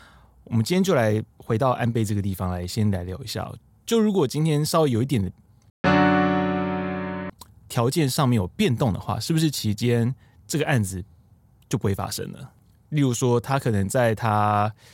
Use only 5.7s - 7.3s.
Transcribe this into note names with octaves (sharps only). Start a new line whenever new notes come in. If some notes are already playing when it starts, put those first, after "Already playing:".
F#2 D3 F#3 D4 F#4